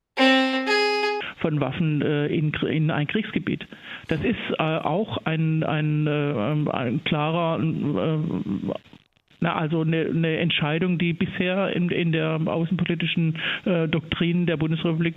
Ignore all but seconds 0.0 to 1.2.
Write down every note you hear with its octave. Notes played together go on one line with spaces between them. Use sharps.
C4
G#4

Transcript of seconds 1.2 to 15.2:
von Waffen äh, in, in ein Kriegsgebiet. Das ist äh, auch ein, ein, äh, ein klarer na, also eine, eine Entscheidung, die bisher in, in der außenpolitischen äh, Doktrin der Bundesrepublik